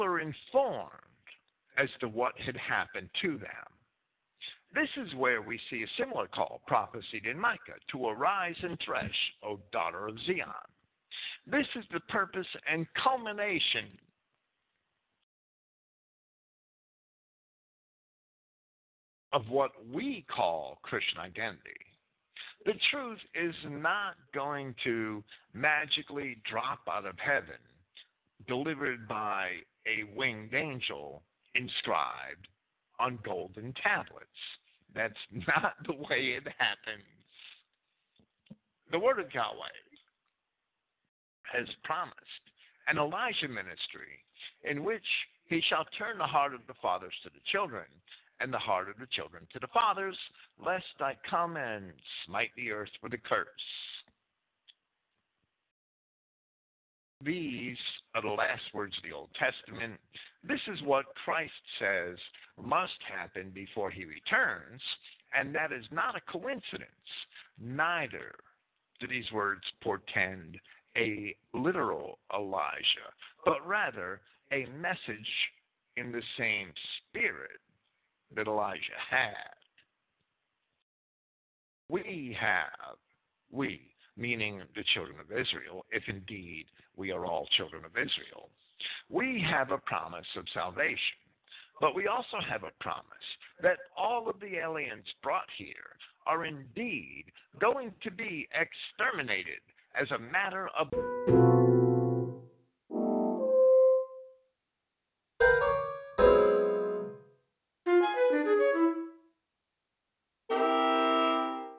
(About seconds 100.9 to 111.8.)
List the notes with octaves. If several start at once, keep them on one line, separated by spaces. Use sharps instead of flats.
B4
B2 C4 F4 F#4 A4 B4
G3 A3 B3 D#4 F4 G4
C5
A#4 B4 F5 G5 A#5
C#5 D6
F#3 G#3 B3 C4 E4 F4
F4
G#5
B4
D4
G#4
C#5
E4
C4 E4 G4 A#4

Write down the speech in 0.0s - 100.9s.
are informed as to what had happened to them. This is where we see a similar call prophesied in Micah to arise and thresh, O daughter of Zion. This is the purpose and culmination of what we call Christian identity. The truth is not going to magically drop out of heaven, delivered by a winged angel inscribed on golden tablets. That's not the way it happens. The Word of Yahweh has promised an Elijah ministry in which he shall turn the heart of the fathers to the children and the heart of the children to the fathers, lest I come and smite the earth with a curse. These are the last words of the Old Testament. This is what Christ says must happen before he returns, and that is not a coincidence. Neither do these words portend a literal Elijah, but rather a message in the same spirit that Elijah had. We have, we, meaning the children of Israel, if indeed we are all children of Israel, we have a promise of salvation. But we also have a promise that all of the aliens brought here are indeed going to be exterminated as a matter of